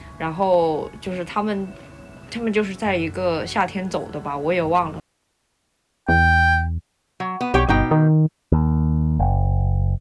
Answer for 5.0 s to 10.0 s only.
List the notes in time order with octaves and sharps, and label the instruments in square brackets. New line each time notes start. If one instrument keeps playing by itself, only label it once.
[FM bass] E2 [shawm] G5
[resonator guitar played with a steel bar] F#3
B3
[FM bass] B1 [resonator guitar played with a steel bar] G4 C#5 G5
[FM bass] G1 [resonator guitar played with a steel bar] B2 D#4 G5
[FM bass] D#3
[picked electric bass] D#2
F#1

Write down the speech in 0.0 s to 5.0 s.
然后就是他们，他们就是在一个夏天走的吧，我也忘了。